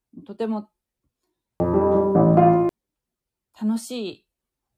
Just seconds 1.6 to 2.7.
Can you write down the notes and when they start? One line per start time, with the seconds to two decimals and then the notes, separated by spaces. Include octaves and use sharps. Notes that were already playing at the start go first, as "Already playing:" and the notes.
Already playing: F2
1.74 G3
1.95 G3
2.15 A1
2.37 F4